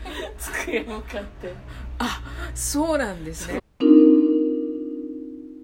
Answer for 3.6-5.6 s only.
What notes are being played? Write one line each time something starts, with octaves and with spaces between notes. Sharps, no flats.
C4 D4 D#4 F4 A#4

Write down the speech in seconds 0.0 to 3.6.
机も買って。あそうなんですね。